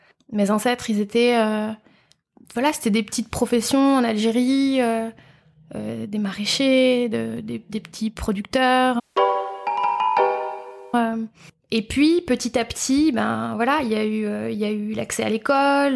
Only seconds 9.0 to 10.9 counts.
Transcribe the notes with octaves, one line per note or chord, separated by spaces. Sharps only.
G4 B4 D5 G5 B5 C#6
G#5 A#5
B5
G#5 A#5
A5 B5
G4 B4 D#5 G5 G#5 A#5